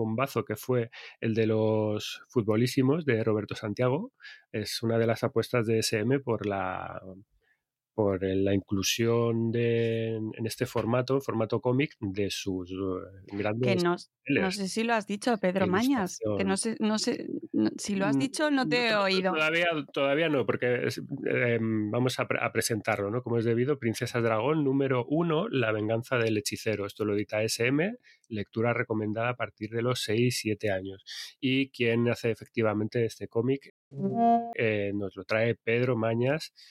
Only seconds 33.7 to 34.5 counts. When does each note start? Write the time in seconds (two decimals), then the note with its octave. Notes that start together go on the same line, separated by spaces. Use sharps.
33.94 C#3
34.00 G3
34.06 C3
34.12 A#3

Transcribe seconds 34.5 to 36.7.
eh, nos lo trae Pedro Mañas